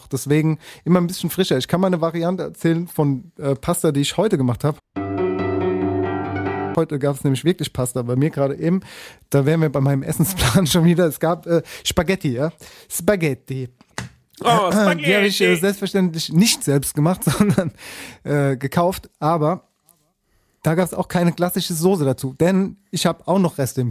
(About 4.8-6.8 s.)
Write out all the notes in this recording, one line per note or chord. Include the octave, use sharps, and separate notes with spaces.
G2 E5
F#3 E5
G2 E5
F#3
G2
D3 G3
G2 D5
F#5
D3 G3 E5